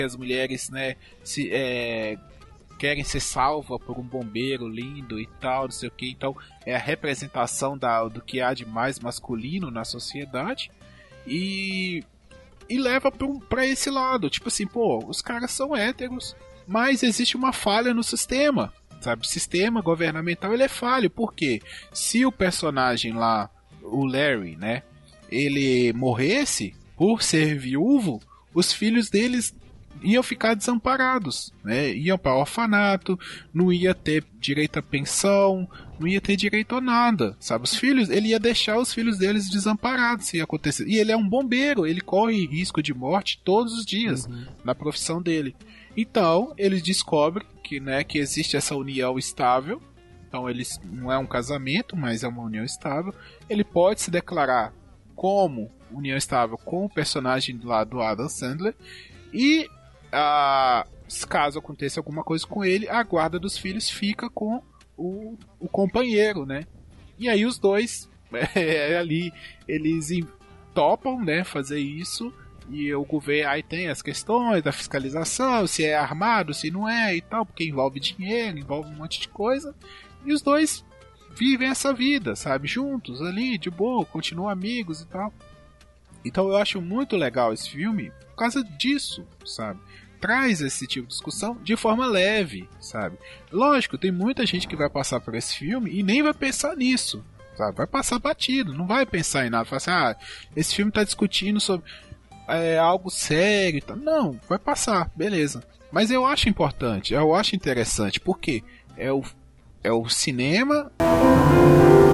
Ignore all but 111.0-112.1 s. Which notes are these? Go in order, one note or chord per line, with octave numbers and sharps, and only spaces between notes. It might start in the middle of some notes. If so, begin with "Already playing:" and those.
Already playing: E2 E4
E2
C4
D3
F4
D3
E2 G4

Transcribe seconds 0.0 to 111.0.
as mulheres, né, se é, querem ser salva por um bombeiro lindo e tal, não sei o que. Então é a representação da, do que há de mais masculino na sociedade e e leva pra, esse lado, tipo assim, pô, os caras são héteros, mas existe uma falha no sistema, sabe? Sistema governamental ele é falho, porque se o personagem lá, o Larry, né, ele morresse por ser viúvo, os filhos deles iam ficar desamparados, né? Iam para orfanato, não ia ter direito à pensão, não ia ter direito a nada, sabe? Os filhos, ele ia deixar os filhos deles desamparados se acontecer. E ele é um bombeiro, ele corre risco de morte todos os dias na profissão dele. Então, ele descobre que, né, que existe essa união estável. Então, eles não é um casamento, mas é uma união estável. Ele pode se declarar como união estável com o personagem do lado do Adam Sandler e se caso aconteça alguma coisa com ele, a guarda dos filhos fica com o, o companheiro, né? E aí os dois é, ali eles topam, né, fazer isso. E o governo aí tem as questões da fiscalização, se é armado, se não é e tal, porque envolve dinheiro, envolve um monte de coisa. E os dois vivem essa vida, sabe, juntos ali, de boa, continuam amigos e tal. Então eu acho muito legal esse filme por causa disso, sabe? Traz esse tipo de discussão de forma leve, sabe? Lógico, tem muita gente que vai passar por esse filme e nem vai pensar nisso, sabe? Vai passar batido, não vai pensar em nada. Falar assim, ah, esse filme tá discutindo sobre é, algo sério e tal. Não, vai passar, beleza. Mas eu acho importante, eu acho interessante, porque é o, é o cinema,